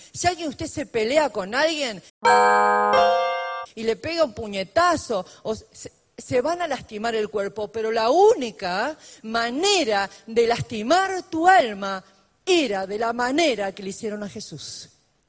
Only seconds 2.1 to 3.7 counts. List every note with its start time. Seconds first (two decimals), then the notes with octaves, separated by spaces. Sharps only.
2.25 G#3 B4 F#5 A#5 G6 G#6
2.93 C5 F5 D6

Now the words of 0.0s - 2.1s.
Si alguien usted se pelea con alguien